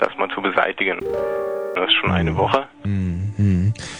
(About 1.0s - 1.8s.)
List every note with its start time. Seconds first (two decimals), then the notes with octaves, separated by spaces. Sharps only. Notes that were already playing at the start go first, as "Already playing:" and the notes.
1.01 G4
1.05 A#4
1.10 G#4
1.14 D5
1.18 C#5